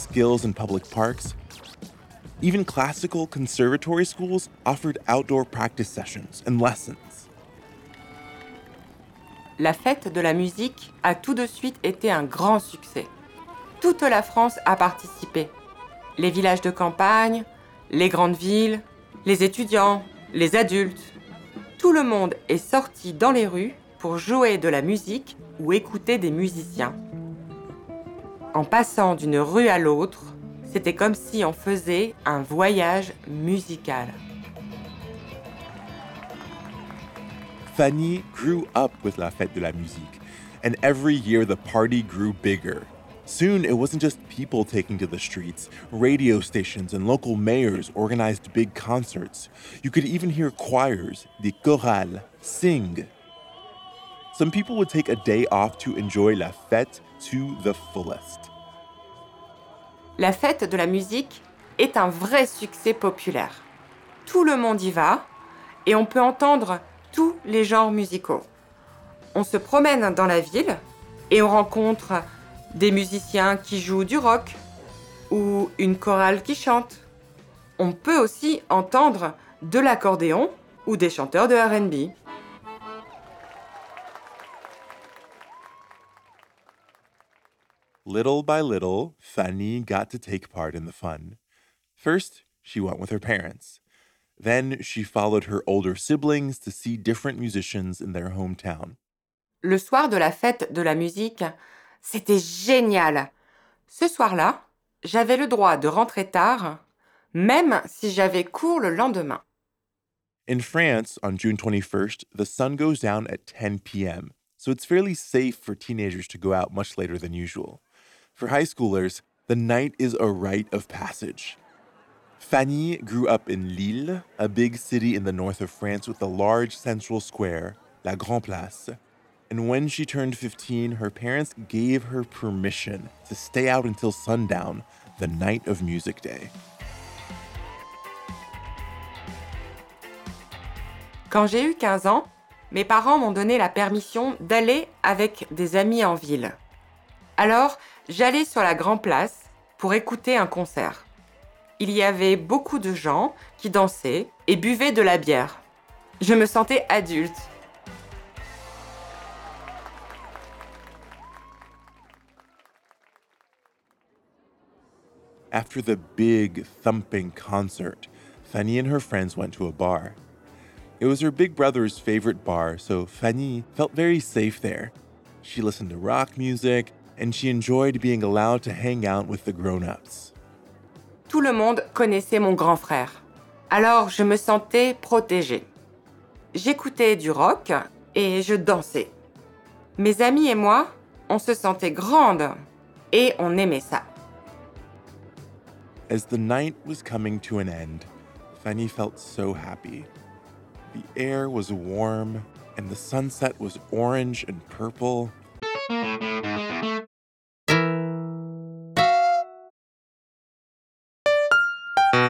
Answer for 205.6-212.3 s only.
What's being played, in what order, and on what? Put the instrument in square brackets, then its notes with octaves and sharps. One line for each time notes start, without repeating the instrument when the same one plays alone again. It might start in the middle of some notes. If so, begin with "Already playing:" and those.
[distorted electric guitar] A4
C#5
A#3
A2
A2
G#2
G#3
E2
A3
[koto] E3 A#4 E5
[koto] F#4 E5 [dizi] F5
[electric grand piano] D5
F6
G5
B2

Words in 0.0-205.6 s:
skills in public parks. Even classical conservatory schools offered outdoor practice sessions and lessons. La fête de la musique a tout de suite été un grand succès. Toute la France a participé. Les villages de campagne, les grandes villes, les étudiants, les adultes. Tout le monde est sorti dans les rues pour jouer de la musique ou écouter des musiciens. En passant d'une rue à l'autre, c'était comme si on faisait un voyage musical. Fanny grew up with La Fête de la Musique, and every year the party grew bigger. Soon, it wasn't just people taking to the streets. Radio stations and local mayors organized big concerts. You could even hear choirs, the chorales, sing. Some people would take a day off to enjoy la fête to the fullest. La fête de la musique est un vrai succès populaire. Tout le monde y va et on peut entendre tous les genres musicaux. On se promène dans la ville et on rencontre des musiciens qui jouent du rock ou une chorale qui chante. On peut aussi entendre de l'accordéon ou des chanteurs de RB. Little by little, Fanny got to take part in the fun. First, she went with her parents. Then she followed her older siblings to see different musicians in their hometown. Le soir de la fête de la musique, C'était génial. Ce soir-là, j'avais le droit de rentrer tard, même si j'avais cours le lendemain. In France, on June 21st, the sun goes down at 10 p.m., so it's fairly safe for teenagers to go out much later than usual. For high schoolers, the night is a rite of passage. Fanny grew up in Lille, a big city in the north of France with a large central square, La Grande Place, and when she turned 15, her parents gave her permission to stay out until sundown, the night of Music Day. Quand j'ai eu 15 ans, mes parents m'ont donné la permission d'aller avec des amis en ville. Alors, j'allais sur la Grand Place pour écouter un concert. Il y avait beaucoup de gens qui dansaient et buvaient de la bière. Je me sentais adulte. After the big, thumping concert, Fanny and her friends went to a bar. It was her big brother's favorite bar, so Fanny felt very safe there. She listened to rock music, and she enjoyed being allowed to hang out with the grown ups. Tout le monde connaissait mon grand frère. Alors je me sentais protégée. J'écoutais du rock et je dansais. Mes amis et moi, on se sentait grandes et on aimait ça. As the night was coming to an end, Fanny felt so happy. The air was warm, and the sunset was orange and purple.